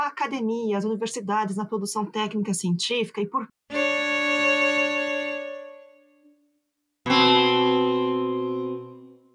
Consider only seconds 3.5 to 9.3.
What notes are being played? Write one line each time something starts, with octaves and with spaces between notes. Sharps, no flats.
D4 C#5
B2 C4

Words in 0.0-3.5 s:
a academia, as universidades, na produção técnica científica e por